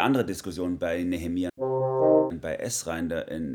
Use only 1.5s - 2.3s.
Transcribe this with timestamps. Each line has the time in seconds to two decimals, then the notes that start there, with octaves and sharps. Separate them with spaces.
1.59 C3
1.80 C3
2.00 D#3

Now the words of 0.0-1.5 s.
andere Diskussion bei Nehemiah